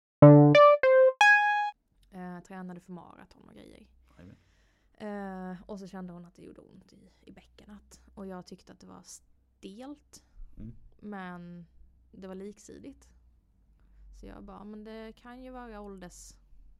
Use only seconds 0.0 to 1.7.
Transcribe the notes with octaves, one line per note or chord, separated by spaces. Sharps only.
D3
D5
C5
G#5